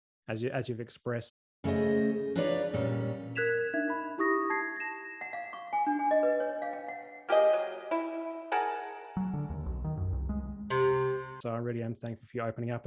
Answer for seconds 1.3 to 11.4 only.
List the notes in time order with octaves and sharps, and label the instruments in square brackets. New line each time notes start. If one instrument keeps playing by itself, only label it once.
[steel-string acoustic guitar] C#3 A3 G#4 C5 D#5
D4 D#4 F4 B4 C#5 D5
A#2 G3 C#4
[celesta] A#4 F#6 G#6 B6 E7 F7
D4 D#4 E5 G#6
D#4 B5
E4 G4 C#6 D#6 A#6
A5 G#6 C7
A#6 E7
[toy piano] F#5
F5
C#6
G#5
D4
G#5
D#5
B4
C#5
F5
G5
F#5
[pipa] A#3 G4 G#4 D#5
F#3
E4
G#4 A#4 F#5 A5
[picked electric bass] F#3
D3
D#2
B1
D#3
F#2
C2
G#3
[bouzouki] C3